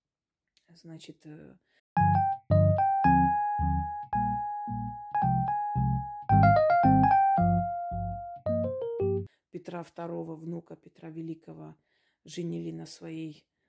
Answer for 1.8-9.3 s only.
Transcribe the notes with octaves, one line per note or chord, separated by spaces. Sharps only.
G2 D3 F3 G#5
G5
G2 D3 F3 D#5
G5
D#2 D3 F3 C4 G#5
D#2 D3 F3 C4
A#1 A#2 G3 A#3 G#5
A#1 A#2 G3 A#3
G#5
C2 C3 F3 G#3 G5
G#5
C2 C3 F3 G#3
G#1 G#2 D#3 G3 C4 G5
F5
D#5
F5
G#1 G#2 D#3 G3 C4 G5
G#5
G5
G#1 G2 F3 F5
G#1 G2 F3
G2 F3 A#3 D#5
C5
A#4
G2 F3 A#3 G4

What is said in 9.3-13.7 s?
Петра II, внука Петра Великого, женили на своей